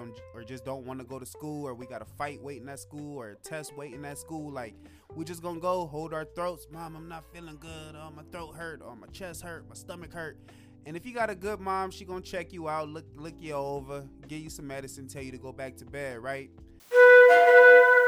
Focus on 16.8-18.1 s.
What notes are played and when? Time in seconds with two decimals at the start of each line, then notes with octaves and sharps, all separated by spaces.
16.92 B4
17.28 F5
17.45 B4